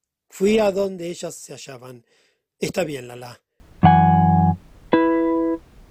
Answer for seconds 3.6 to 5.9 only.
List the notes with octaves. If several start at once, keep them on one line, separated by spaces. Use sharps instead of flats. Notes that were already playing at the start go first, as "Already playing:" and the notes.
F#2 E3 F#5 G#5
E4 B4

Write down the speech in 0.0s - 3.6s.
Fui a donde ellas se hallaban. Está bien, Lala,